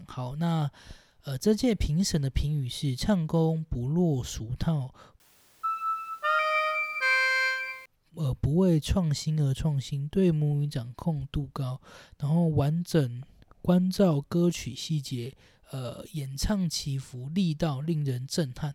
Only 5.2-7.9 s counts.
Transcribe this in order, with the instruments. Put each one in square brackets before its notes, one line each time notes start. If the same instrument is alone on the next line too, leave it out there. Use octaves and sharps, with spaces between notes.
[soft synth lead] E6
[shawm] D#5 [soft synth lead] F6
[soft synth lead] D7
[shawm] C5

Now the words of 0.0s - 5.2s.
好，那呃，这届评审的评语是唱功不落俗套，